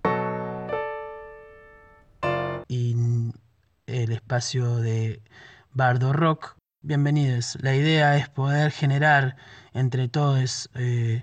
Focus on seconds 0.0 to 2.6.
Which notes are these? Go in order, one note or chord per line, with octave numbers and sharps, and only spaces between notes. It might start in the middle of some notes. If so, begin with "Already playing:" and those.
B2 F#3 A4 C#6 A#6
A4 D5
F#1 F4 D5 C6 E7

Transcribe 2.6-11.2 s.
y el espacio de Bardo Rock. Bienvenidos. La idea es poder generar entre todos